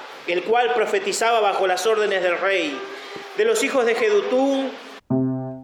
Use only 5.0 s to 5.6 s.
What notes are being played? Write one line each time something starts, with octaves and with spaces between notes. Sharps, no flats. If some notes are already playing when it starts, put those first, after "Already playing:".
C3